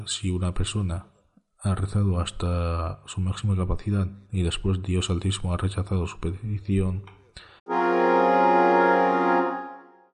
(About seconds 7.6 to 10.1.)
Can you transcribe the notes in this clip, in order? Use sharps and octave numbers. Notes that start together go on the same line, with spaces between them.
F#3 C4 C#4 F4 G#4 A#4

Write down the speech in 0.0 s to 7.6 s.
Si una persona ha rezado hasta su máxima capacidad y después Dios Altísimo ha rechazado su petición,